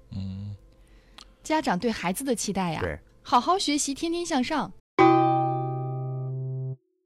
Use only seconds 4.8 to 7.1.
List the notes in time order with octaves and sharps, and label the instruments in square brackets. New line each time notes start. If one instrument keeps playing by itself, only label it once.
[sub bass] C3 [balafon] E4 [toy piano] F#4 [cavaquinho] G4 D#5 G5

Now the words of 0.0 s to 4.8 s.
嗯，家长对孩子的期待呀，对，好好学习，天天向上。